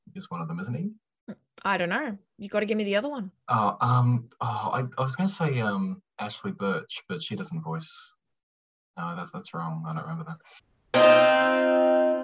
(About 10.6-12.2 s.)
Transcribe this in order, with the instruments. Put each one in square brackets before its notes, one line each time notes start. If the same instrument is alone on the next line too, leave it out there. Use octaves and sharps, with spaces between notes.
[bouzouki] C4 D#4 F4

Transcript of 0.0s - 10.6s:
is one of them, isn't he? I don't know. You've got to give me the other one. Oh, um, oh, I, I was gonna say um Ashley Burch, but she doesn't voice. No, that's that's wrong. I don't remember that.